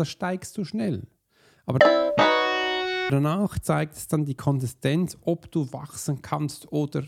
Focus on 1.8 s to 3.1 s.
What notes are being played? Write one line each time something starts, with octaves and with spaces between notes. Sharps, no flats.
C4 E4 D5
D#4 F#4 B4 C#5